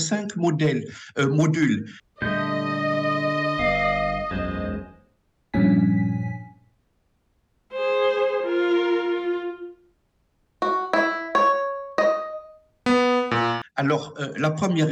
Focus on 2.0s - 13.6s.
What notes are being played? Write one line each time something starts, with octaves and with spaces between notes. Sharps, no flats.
A#2 D3 G3 A3 G4 D#5 G6
G1 B3 F5
E1 B1 F#2 G#3 C5
G2 A#2 F3 C#4 G#5 B6
G#4 C5
F4 A#4
F4
F#4
E4
C#5
D#5
B3
A#2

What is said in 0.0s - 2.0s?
cinq modèles, euh, modules.